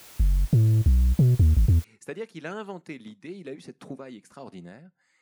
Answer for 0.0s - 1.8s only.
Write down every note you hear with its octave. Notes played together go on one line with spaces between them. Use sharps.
F#1
A2
B1
B2
D#2
G#1
E2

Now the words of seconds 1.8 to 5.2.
C'est-à-dire qu'il a inventé l'idée, il a eu cette trouvaille extraordinaire,